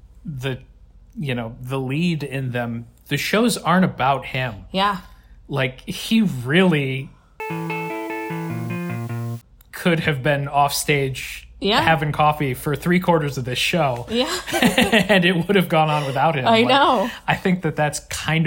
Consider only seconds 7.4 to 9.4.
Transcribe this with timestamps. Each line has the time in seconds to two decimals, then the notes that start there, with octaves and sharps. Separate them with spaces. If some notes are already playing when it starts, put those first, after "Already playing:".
Already playing: A4
7.50 E3
7.70 A4
7.90 E4
8.10 A4
8.30 E3
8.50 A#2
8.70 F3
8.89 A#2
9.09 A#2